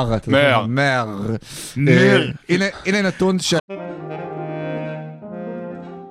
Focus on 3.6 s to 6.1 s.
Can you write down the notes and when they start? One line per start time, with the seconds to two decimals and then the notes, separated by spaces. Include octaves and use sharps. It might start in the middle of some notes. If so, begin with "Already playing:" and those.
3.69 G3
3.75 F3 D#4
3.88 F4
3.92 D#3
4.00 G4
4.08 D#3 G#4
4.17 F3
4.24 D#3 G4
4.37 F4
4.49 D4
4.61 C4
4.73 A#3
5.22 F3 G#3
5.46 A#3
5.70 C4
5.87 G4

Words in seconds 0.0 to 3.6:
מאר. מאר. מאר. אה, הנה- נתון שאני...